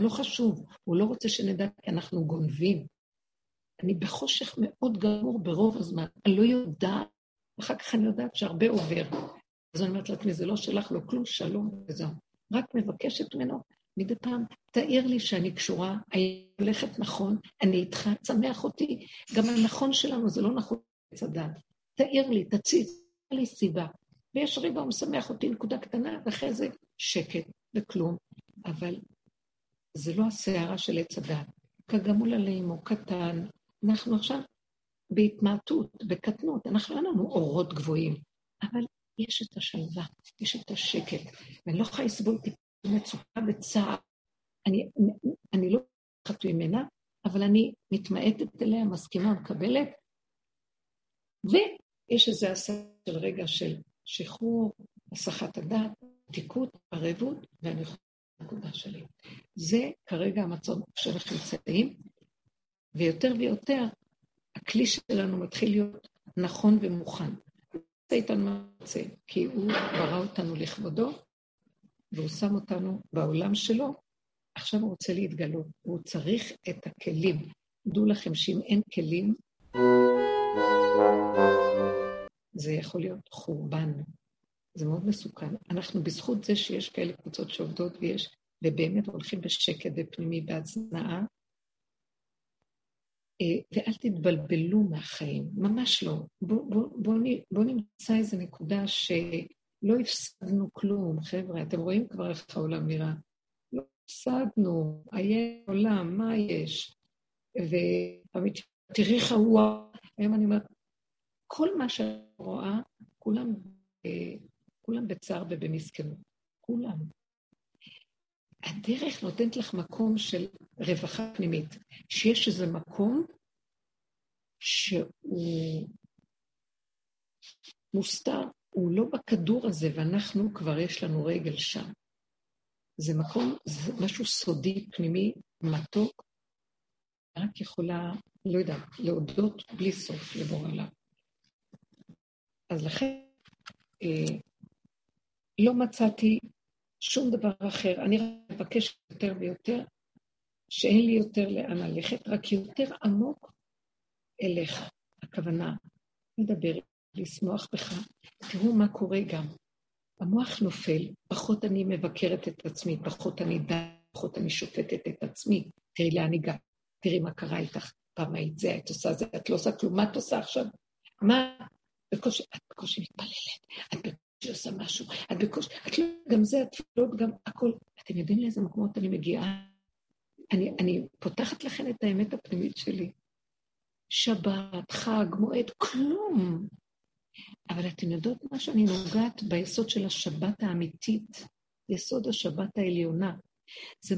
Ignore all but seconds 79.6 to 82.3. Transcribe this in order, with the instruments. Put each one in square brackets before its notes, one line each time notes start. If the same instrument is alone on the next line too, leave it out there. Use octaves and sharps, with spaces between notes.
[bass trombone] B2 [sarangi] B4
[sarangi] G#4
[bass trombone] G#2 [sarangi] B4
[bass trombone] G#2
[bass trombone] G2 [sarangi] C5
[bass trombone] G2 [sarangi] D5